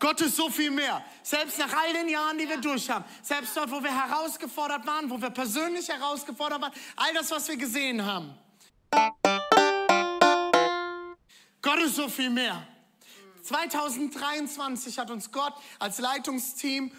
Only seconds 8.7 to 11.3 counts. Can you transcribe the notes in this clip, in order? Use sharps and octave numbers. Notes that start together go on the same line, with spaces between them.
A3 D4
G3 D5
A4
D4 G4
G3 F4
D4 F4
E3 F4